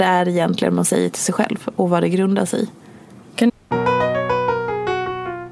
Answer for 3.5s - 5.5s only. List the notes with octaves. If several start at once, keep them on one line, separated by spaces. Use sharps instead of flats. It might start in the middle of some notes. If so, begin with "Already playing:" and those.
B2 F#3 A#4
B4
D#5
C#5
B4
A#4
G#4
F#4
F#4
F4